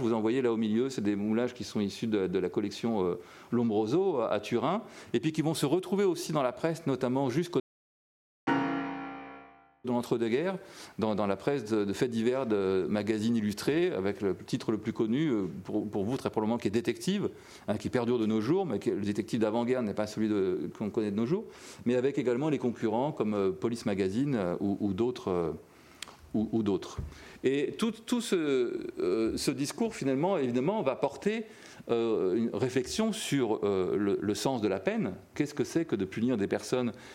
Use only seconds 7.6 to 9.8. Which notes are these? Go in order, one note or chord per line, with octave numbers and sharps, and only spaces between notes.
C2 C#3 E3 A#5 F#6